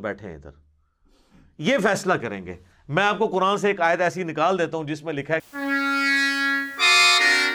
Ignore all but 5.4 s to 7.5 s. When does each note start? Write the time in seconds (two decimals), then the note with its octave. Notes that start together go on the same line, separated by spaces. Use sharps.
5.55 C#4
6.79 F#4 A4 F5 C6 D6 D#6
7.19 C4 D4 F4 F#4 A#4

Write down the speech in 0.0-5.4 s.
بیٹھے ہیں ادھر، یہ فیصلہ کریں گے۔ میں آپ کو قرآن سے ایک آیت ایسی نکال دیتا ہوں جس میں لکھا ہے